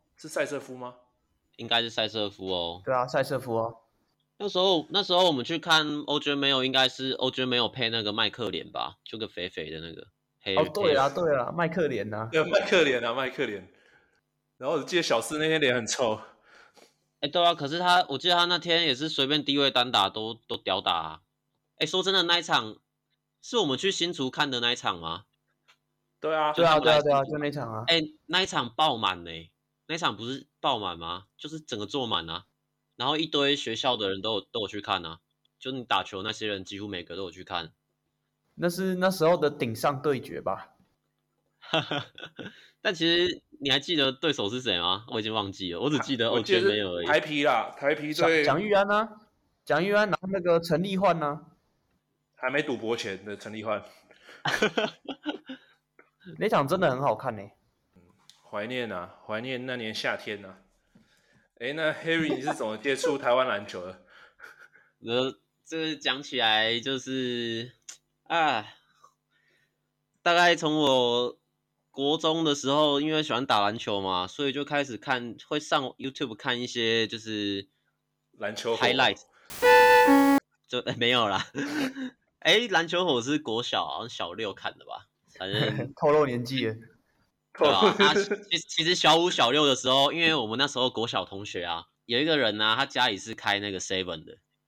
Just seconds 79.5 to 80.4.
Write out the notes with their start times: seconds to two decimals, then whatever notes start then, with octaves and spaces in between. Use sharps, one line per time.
79.63 B4 A5
80.07 C#4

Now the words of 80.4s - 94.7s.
就 没有啦。哎，篮球火是国小，好像小六看的吧，反正 透露年纪了，对吧？啊，其其实小五小六的时候，因为我们那时候国小同学啊，有一个人呢，啊，他家里是开那个 Seven 的，